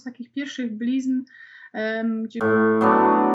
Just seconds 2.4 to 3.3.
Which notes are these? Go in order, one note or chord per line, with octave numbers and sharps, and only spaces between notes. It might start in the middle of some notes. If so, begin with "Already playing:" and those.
A2
F#3 B3 D4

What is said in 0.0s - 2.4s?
takich pierwszych blizn, gdzie